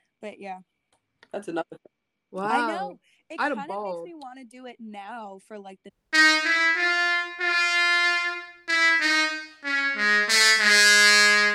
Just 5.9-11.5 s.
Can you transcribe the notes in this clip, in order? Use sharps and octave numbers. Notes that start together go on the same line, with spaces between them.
D#4
E4
F4
F4
E4
D#4
C#4
G#3
A3
G#3